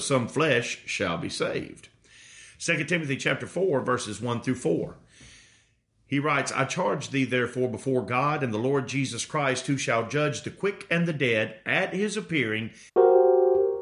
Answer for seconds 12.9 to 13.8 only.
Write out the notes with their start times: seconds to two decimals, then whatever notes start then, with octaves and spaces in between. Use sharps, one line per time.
12.96 F#4 G4 A#4 C5